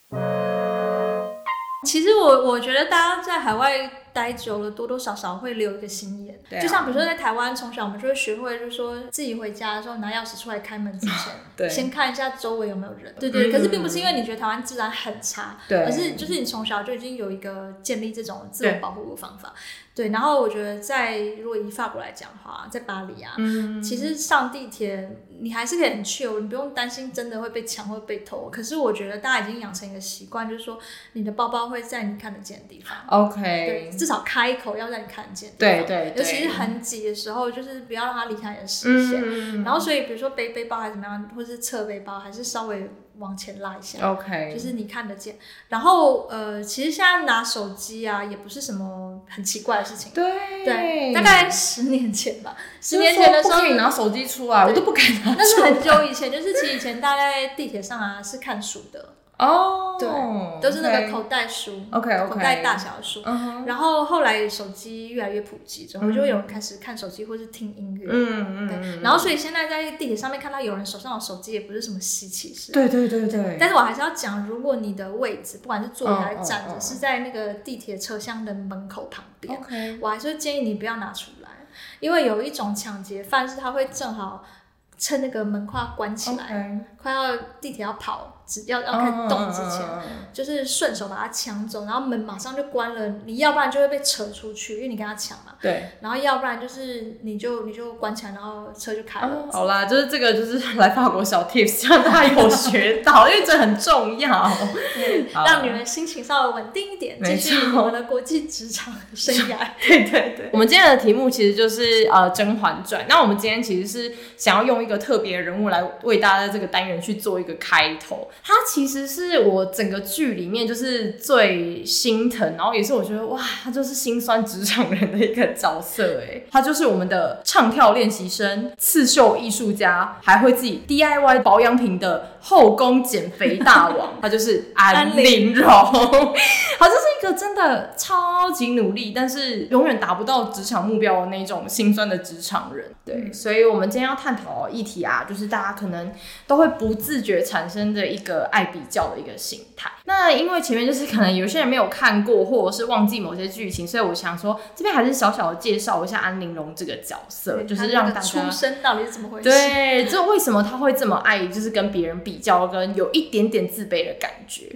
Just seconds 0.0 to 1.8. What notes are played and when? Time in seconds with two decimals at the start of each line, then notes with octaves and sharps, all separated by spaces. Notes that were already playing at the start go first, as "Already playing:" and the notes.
0.12 F2 C3 F#3 A#3 C5 D#5
1.46 A#5 C6